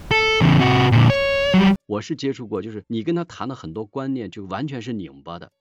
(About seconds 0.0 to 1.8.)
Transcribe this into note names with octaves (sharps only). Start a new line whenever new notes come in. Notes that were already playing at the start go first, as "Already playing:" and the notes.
A4
E2 C#3
C3 F#4
A#2 D3
C#5
F#3 G3